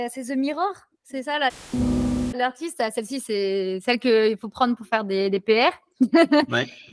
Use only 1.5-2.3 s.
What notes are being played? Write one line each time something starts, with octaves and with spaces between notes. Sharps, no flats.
G#1 D2 B3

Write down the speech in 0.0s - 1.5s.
euh, c'est The Mirror. C'est ça, là,